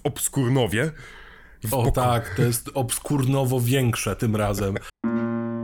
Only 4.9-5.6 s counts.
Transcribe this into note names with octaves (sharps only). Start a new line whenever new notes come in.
A#2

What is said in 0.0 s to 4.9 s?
Obskurnowie. W o tak, to jest obskurnowo większe tym razem.